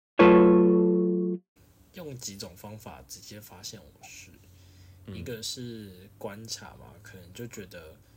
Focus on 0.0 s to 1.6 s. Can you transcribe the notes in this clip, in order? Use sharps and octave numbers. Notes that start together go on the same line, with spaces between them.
F#3 A3 F4 A4 B4 C#5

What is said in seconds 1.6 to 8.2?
用几种方法直接发现我是，嗯一个是观察嘛，可能就觉得